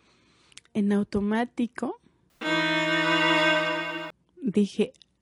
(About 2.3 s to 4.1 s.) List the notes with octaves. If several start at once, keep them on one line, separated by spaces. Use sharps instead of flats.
E3 D#4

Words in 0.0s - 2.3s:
en automático